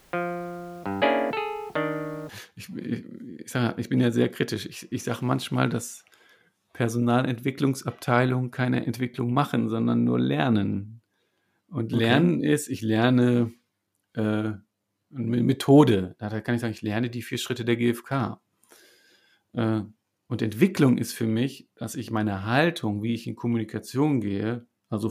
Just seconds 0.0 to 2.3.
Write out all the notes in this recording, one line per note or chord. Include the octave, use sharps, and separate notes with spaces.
F3
G2
A#3 C#4 D4 E4 G#4 D5
G#4 A4
D#3 D4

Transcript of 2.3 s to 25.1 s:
ich, ich, ich, sag, ich bin ja sehr kritisch. Ich, ich sage manchmal, dass Personalentwicklungsabteilungen keine Entwicklung machen, sondern nur lernen. Und okay. Lernen ist, ich lerne äh, eine Methode. Da kann ich sagen, ich lerne die vier Schritte der GfK. Äh, und Entwicklung ist für mich, dass ich meine Haltung, wie ich in Kommunikation gehe, also